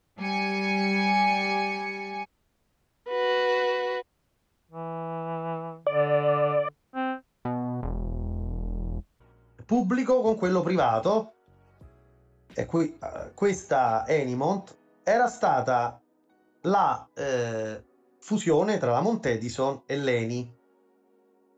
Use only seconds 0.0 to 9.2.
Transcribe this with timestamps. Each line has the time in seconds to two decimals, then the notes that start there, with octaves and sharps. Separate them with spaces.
0.22 G3 G#5 C#7
3.09 F#4 B4
4.71 E3
5.87 D3 D5
6.95 C4
7.45 B2
7.83 E1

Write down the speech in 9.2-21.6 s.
pubblico con quello privato. E qui, uh, questa Enimont era stata la eh, fusione tra la Montedison e l'Eni.